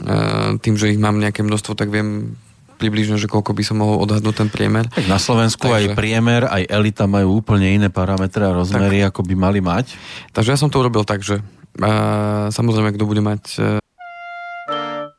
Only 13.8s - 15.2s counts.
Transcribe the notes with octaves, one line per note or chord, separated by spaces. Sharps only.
F5
D3 A#3 D5 E6 G7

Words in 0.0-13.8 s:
tým, že ich mám nejaké množstvo, tak viem približne, že koľko by som mohol odhadnúť ten priemer. Tak na Slovensku Takže- aj priemer, aj elita majú úplne iné parametre a rozmery, ako by mali mať. Takže ja som to urobil tak, že a samozrejme, kto bude mať e,